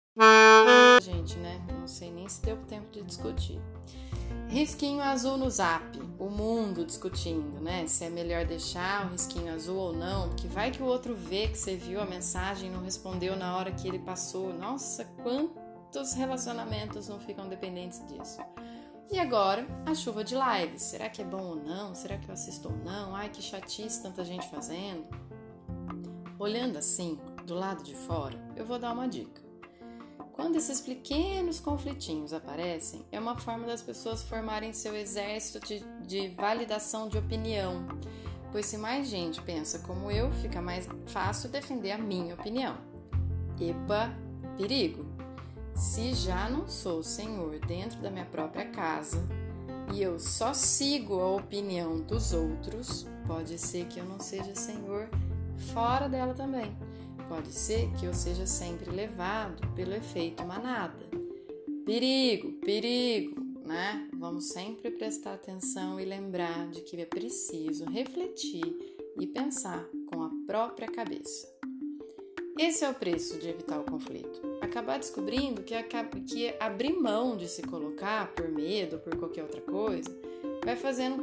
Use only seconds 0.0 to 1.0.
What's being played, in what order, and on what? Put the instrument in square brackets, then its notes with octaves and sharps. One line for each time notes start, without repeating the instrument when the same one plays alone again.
[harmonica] A3
B3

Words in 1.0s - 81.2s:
gente, né? Não sei nem se deu tempo de discutir. Risquinho azul no zap, o mundo discutindo, né? Se é melhor deixar o risquinho azul ou não, porque vai que o outro vê que você viu a mensagem e não respondeu na hora que ele passou. Nossa, quantos relacionamentos não ficam dependentes disso? E agora, a chuva de lives. Será que é bom ou não? Será que eu assisto ou não? Ai, que chatice tanta gente fazendo. Olhando assim, do lado de fora, eu vou dar uma dica. Quando esses pequenos conflitinhos aparecem, é uma forma das pessoas formarem seu exército de, de validação de opinião. Pois se mais gente pensa como eu, fica mais fácil defender a minha opinião. Epa, perigo! Se já não sou senhor dentro da minha própria casa e eu só sigo a opinião dos outros, pode ser que eu não seja senhor fora dela também. Pode ser que eu seja sempre levado pelo efeito manada. Perigo, perigo, né? Vamos sempre prestar atenção e lembrar de que é preciso refletir e pensar com a própria cabeça. Esse é o preço de evitar o conflito. Acabar descobrindo que, que abrir mão de se colocar por medo ou por qualquer outra coisa vai fazendo